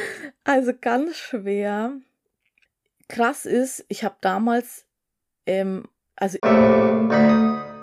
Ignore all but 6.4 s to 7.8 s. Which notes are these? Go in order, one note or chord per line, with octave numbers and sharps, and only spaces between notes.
A#1 A2 C3 E5
D2 D#4 B5
D#6